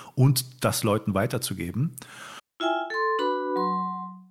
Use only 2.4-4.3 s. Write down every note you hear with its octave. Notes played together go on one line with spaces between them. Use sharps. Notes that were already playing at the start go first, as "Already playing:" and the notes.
E4 F4 E5 G5 G#5
A4 C6
D4 F#4 B4 B5
F#3 C6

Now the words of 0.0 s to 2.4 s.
und das Leuten weiterzugeben.